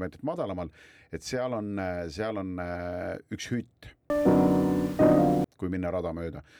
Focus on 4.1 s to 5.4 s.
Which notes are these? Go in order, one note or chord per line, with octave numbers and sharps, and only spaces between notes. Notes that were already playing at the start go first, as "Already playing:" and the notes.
Already playing: D4 D5
F#2 D3 F#3 B3 D#4
F2 D3 F#3 B3 D4 D#4 D#5
F4 F5